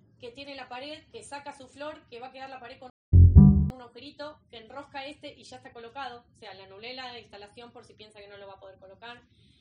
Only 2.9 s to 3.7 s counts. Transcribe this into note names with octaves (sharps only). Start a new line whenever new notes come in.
F1
D#2 D3 G3